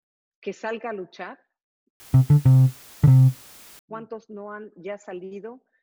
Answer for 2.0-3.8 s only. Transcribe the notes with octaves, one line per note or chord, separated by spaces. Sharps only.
C3
D3
C3
D3
C3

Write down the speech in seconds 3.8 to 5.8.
¿Cuántos no han ya salido